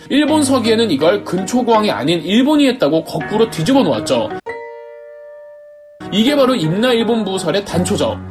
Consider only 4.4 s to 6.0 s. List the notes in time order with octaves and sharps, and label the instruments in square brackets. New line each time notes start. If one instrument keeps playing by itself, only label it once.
[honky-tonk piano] A#4 B6 [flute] D5